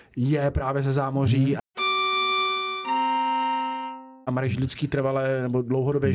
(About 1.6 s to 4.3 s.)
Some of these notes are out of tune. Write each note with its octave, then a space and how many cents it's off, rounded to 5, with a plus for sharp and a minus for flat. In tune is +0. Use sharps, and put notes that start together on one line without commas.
F#4 +35 D6 +0
C4 +0 A#5 -5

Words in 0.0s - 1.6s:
je právě ze zámoří hmm.